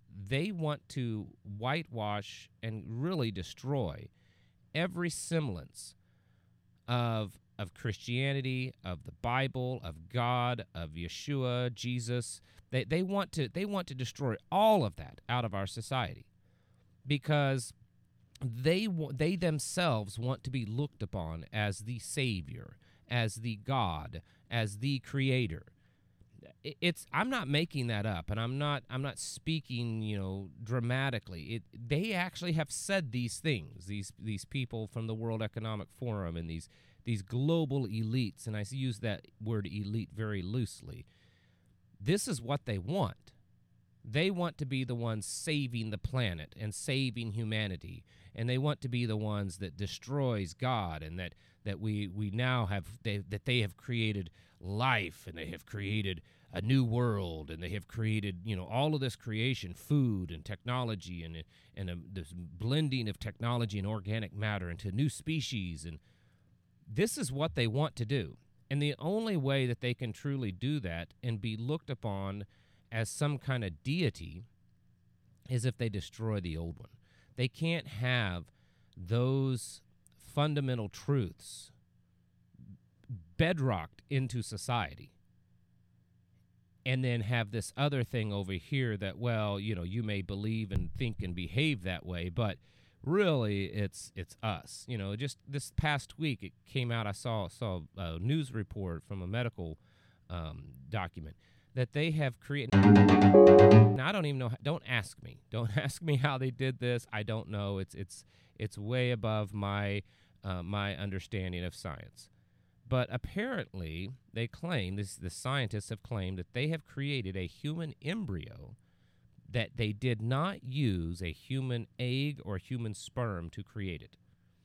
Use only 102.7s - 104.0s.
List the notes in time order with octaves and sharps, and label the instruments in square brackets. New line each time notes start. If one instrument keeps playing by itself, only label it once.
[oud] G2
[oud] G#2 [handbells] A#3 D#4 G#4
[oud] G2
F#2
G2
[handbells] F4 G#4 C#5
[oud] F#2
G2
A2